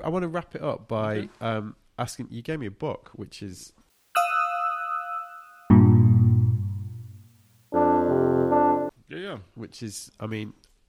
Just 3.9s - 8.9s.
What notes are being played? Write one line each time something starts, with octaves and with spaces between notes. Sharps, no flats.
F5 D#6 E6 F#6
G2 A#2
F2 D4
C3
D4